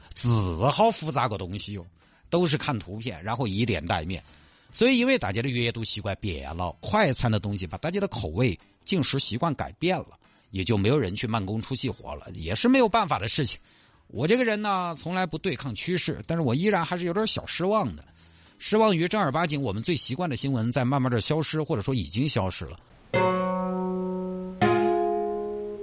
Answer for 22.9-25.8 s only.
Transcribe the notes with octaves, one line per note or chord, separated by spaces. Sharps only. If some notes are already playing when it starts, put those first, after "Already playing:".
F#3 C5
G#3 F4